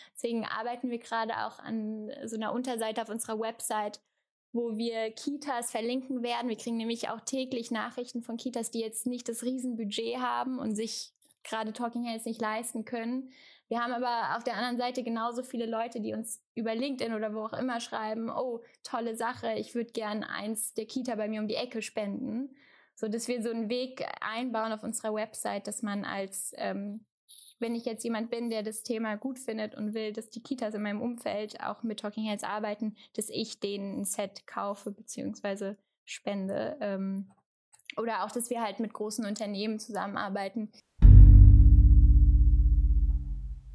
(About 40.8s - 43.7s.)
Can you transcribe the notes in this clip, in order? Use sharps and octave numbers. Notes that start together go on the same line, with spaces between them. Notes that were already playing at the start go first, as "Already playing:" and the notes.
G1 C2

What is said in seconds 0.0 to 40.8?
Deswegen arbeiten wir gerade auch an so einer Unterseite auf unserer Website, wo wir Kitas verlinken werden. Wir kriegen nämlich auch täglich Nachrichten von Kitas, die jetzt nicht das Riesenbudget haben und sich gerade Talking Heads nicht leisten können. Wir haben aber auf der anderen Seite genauso viele Leute, die uns über LinkedIn oder wo auch immer schreiben, oh, tolle Sache, ich würde gern eins der Kita bei mir um die Ecke spenden. So dass wir so einen Weg einbauen auf unserer Website, dass man als, ähm, wenn ich jetzt jemand bin, der das Thema gut findet und will, dass die Kitas in meinem Umfeld auch mit Talking Heads arbeiten, dass ich denen ein Set kaufe beziehungsweise spende. Ähm, oder auch, dass wir halt mit großen Unternehmen zusammenarbeiten,